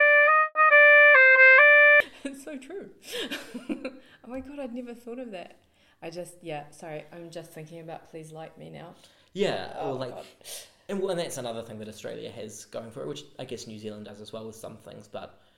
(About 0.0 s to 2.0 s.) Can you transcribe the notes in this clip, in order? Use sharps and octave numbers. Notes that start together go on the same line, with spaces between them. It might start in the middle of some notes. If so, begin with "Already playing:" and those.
Already playing: D5
D#5
D#5
D5
C5
C5
D5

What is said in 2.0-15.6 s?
it's so true. oh my god, I'd never thought of that. I just yeah, sorry, I'm just thinking about please like me now. Yeah, Oh, or like, God. and, well, and that's another thing that Australia has going for it, which I guess New Zealand does as well with some things, but